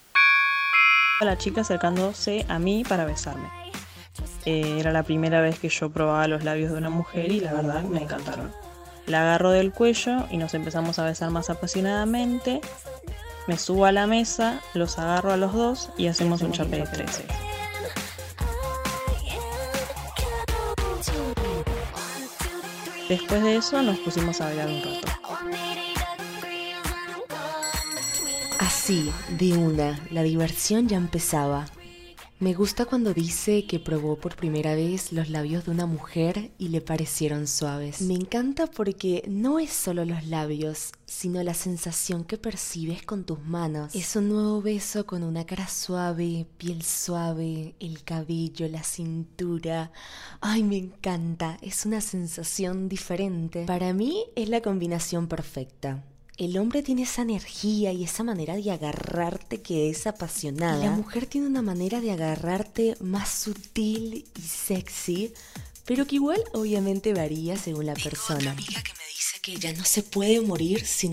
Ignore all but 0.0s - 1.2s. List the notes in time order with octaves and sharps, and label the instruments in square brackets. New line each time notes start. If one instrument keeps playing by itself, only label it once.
[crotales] C#6 F#6 G#6 C#7 D7
E6 C7 D#7